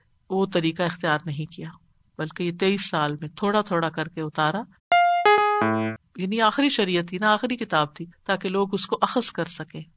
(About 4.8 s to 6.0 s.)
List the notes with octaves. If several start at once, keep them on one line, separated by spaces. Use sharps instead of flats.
F5
G#4
G#4
A2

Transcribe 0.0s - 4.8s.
وہ طریقہ اختیار نہیں کیا، بلکہ یہ تیئیس سال میں تھوڑا تھوڑا کر کے اتارا۔